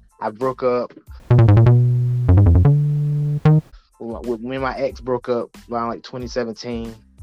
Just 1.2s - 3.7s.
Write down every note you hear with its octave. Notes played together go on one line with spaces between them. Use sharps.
B2
A#2
G#2
A#2
B2
F#2
G#2
F2
F#2
D3
D#3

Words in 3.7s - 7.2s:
with, my, me and my ex broke up around like 2017